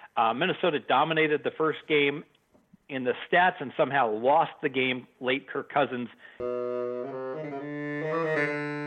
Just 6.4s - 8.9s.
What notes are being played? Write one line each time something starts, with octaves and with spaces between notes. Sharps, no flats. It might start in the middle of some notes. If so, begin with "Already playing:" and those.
Already playing: B2
C#3
C3
D#3
D3
C#3
D3
D#3
E3
D#3
D3
D3